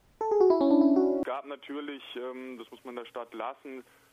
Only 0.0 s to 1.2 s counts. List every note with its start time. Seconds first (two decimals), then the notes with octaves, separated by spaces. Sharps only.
0.21 A4
0.31 G#4
0.40 F#4
0.50 E4
0.61 C#4
0.71 D4
0.81 E4
0.96 F#4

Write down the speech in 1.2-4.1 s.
gab natürlich, ähm, das muss man der Stadt lassen,